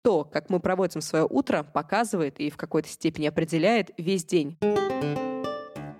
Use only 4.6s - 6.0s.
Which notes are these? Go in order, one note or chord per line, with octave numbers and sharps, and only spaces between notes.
G#3
G4
C4
D3
C4
D5
D2